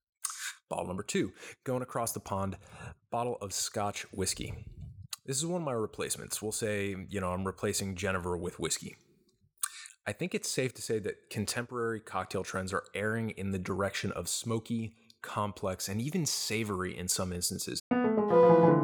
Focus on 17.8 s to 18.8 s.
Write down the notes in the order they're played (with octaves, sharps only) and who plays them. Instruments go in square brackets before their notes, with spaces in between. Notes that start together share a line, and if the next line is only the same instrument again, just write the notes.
[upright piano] B3
A3
G#3
[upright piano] F3 [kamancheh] B4
[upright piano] F3
E3
E3
D3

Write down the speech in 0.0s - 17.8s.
Bottle number two, going across the pond, bottle of Scotch whiskey. This is one of my replacements. We'll say, you know, I'm replacing Genever with whiskey. I think it's safe to say that contemporary cocktail trends are erring in the direction of smoky, complex, and even savory in some instances.